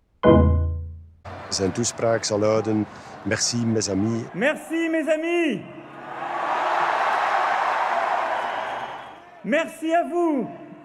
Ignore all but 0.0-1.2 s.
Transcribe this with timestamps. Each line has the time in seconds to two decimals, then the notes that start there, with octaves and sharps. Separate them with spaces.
0.23 E2 A2 C#3 G#3 B4 C6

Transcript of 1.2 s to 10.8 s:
zijn toespraak zal luiden: Merci, mes amis. Merci, mes amis. Merci à vous